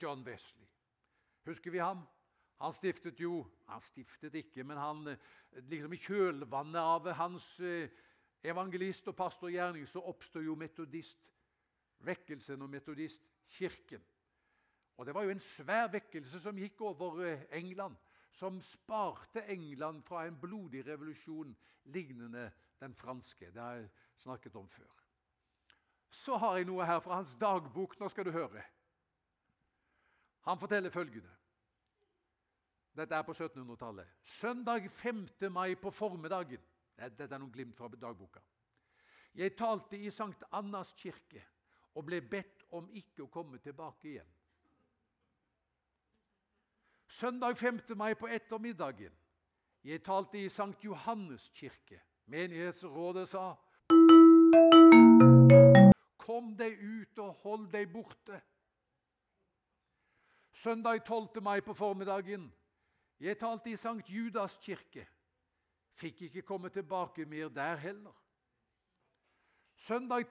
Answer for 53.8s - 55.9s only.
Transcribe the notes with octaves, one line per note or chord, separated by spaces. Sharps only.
E4
E4
E5
E4
A#3
C3
C#5
G3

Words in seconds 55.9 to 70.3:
'Kom deg ut og hold deg borte'. Søndag 12. mai på formiddagen. Jeg talte i Sankt Judas kirke. Fikk ikke komme tilbake mer der heller. Søndag